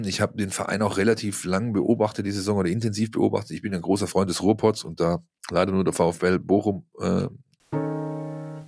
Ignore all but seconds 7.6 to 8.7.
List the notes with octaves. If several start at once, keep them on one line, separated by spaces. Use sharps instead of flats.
D#3 C#4 D#4 A4 C#5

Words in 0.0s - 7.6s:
Ich habe den Verein auch relativ lang beobachtet, die Saison oder intensiv beobachtet. Ich bin ein großer Freund des Ruhrpots und da leider nur der VfL Bochum äh,